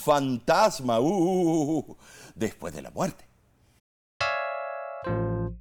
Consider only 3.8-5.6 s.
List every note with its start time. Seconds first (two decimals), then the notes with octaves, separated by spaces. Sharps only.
4.21 C#5 D5 E5 F5 G#5 E6
5.04 A1 F3 C5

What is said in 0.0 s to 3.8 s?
fantasma uh, después de la muerte.